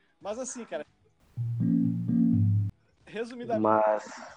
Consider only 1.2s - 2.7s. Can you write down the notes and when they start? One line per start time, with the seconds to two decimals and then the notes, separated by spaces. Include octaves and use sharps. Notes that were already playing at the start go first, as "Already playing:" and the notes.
1.37 A#2
1.60 F3 A#3 C#4
1.84 A#2
2.08 F3 A#3 C#4
2.33 G#2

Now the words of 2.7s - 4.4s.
resumidamente, Mas...